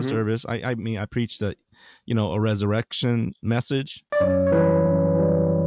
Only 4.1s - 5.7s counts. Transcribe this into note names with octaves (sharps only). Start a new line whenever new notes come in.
D5
F#2 C#5
C#5
E3 G3 B4
F#2
E3 G3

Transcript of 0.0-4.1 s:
the service. I i mean i preached a you know a resurrection message.